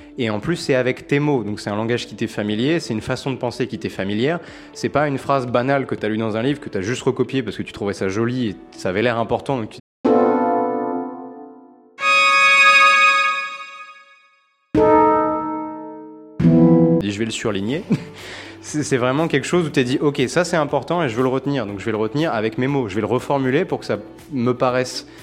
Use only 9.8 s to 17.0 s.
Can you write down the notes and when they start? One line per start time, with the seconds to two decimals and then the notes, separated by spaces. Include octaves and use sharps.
10.05 B3 C4 D4 F4 A4
12.02 C#5 D#6
14.75 D#4 A4
16.40 E3 F3 B3 C4 E4